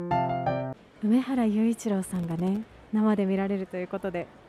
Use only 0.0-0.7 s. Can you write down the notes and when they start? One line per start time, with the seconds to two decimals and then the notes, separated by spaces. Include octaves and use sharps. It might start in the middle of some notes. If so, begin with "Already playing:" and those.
Already playing: F3
0.11 C3 F5 A5
0.29 F5
0.46 C3 D5 G5